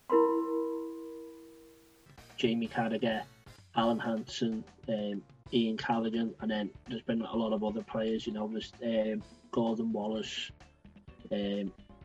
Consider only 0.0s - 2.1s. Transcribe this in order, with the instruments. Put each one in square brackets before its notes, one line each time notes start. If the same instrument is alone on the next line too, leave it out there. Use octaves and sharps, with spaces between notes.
[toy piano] E4 A#4 B5 C6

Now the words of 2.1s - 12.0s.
Jamie Carragher, Alan Hansen, um, Ian Callaghan, and then there's been a lot of other players. You know, there's um, Gordon Wallace, um,